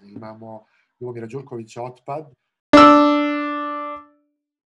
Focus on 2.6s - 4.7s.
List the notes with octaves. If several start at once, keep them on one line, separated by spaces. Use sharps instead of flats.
D4 E6